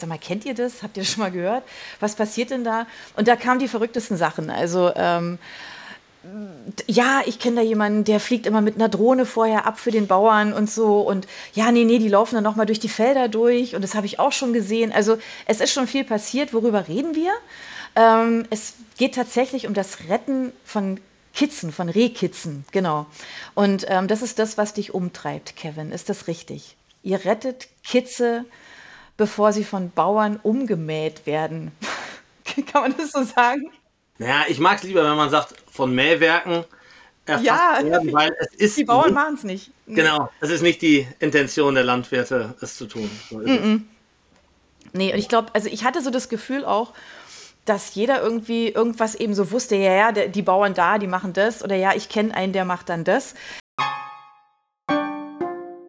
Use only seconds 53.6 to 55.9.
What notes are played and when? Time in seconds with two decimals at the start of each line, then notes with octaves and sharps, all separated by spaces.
53.79 G#5 A5 C6 C#6 D#6
54.89 D4 D5 G5 C#6
55.41 F4